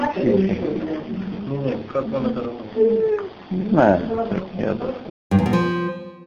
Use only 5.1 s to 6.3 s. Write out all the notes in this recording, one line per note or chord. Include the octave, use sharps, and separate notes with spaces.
G2
E2
B2
F3